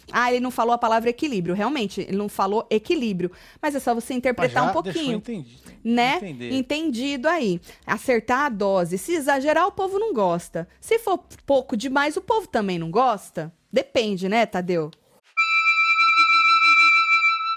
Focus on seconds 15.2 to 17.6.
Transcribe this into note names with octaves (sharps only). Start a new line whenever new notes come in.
E6 D7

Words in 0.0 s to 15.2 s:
ah, ele não falou a palavra equilíbrio. Realmente, ele não falou equilíbrio. Mas é só você interpretar já um pouquinho entendi- né? entender. Entendido aí. Acertar a dose. Se exagerar, o povo não gosta. Se for pouco demais, o povo também não gosta. Depende, né, Tadeu?